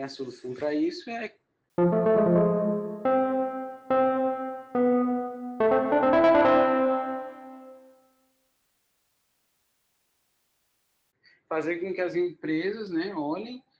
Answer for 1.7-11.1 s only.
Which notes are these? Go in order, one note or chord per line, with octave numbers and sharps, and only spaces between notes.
F3
A3
A3
G#3
F3
G#3
C4
C4
B3
A3
C4
D4
C4
E4
E4
D4
C4